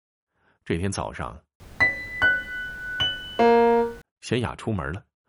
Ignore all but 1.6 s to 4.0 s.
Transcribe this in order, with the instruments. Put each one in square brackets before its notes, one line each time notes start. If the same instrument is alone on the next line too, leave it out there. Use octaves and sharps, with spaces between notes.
[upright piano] B6
F#6
F#7
A#3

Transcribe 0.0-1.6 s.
这天早上，